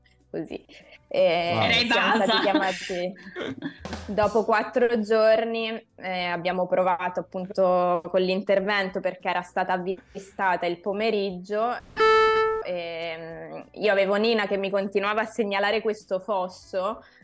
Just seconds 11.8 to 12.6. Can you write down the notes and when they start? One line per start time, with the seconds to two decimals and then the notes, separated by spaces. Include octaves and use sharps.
11.97 A4